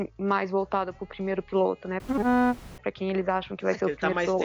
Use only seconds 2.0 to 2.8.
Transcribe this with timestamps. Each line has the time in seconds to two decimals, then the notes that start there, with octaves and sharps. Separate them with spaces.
2.08 C4
2.13 C#4
2.18 G#3
2.23 B3